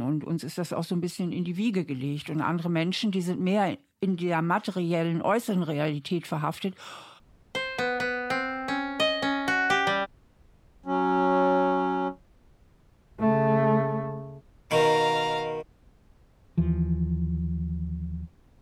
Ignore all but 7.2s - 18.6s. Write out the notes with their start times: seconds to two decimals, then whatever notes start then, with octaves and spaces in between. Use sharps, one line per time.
7.55 C5
7.78 B3
8.00 B3
8.30 C4
8.68 C#4
9.00 D#5
9.22 C#4
9.48 F#4
9.70 G4
9.87 G3
10.86 F#3 C#4
13.20 C#3 A3
14.71 B2 D#3 F5 A#5
16.58 D#2 E3 F3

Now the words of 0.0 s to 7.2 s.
Und uns ist das auch so ein bisschen in die Wiege gelegt. Und andere Menschen, die sind mehr in der materiellen, äußeren Realität verhaftet,